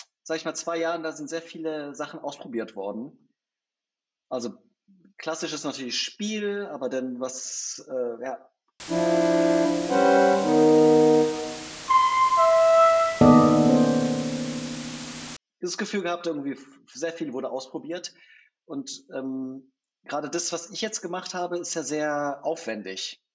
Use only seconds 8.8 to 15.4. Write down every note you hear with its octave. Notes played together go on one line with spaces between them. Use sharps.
F3 D4 E4
G3 C#4 B4 C5 F#5
D#3 B3 D#4
C6
E5
D#3 A#3 B3 A4 D5 D#5
B3 C#4 C5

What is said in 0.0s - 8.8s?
sag ich mal, zwei Jahren, da sind sehr viele Sachen ausprobiert worden. Also klassisch ist natürlich Spiel, aber dann was, äh, ja,